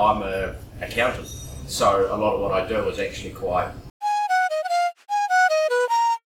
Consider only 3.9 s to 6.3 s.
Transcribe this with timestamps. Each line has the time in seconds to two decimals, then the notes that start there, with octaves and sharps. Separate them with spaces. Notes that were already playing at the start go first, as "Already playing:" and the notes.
4.02 G#5
4.29 F#5
4.50 D#5
4.64 F#5
4.69 F5
5.10 G#5
5.29 F#5
5.50 D#5
5.70 B4
5.89 A#5